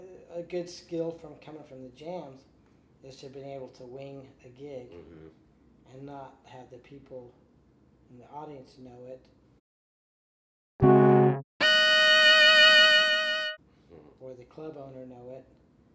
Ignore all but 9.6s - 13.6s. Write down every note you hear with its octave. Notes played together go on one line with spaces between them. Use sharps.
C#3 G#3 C4 F#4
D#5 F#6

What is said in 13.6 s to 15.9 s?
mhm, or the club owner know it.